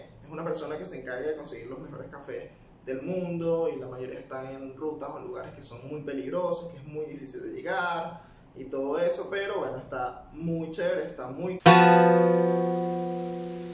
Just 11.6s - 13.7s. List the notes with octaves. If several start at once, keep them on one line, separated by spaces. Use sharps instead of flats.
F3 B3 F#4 A5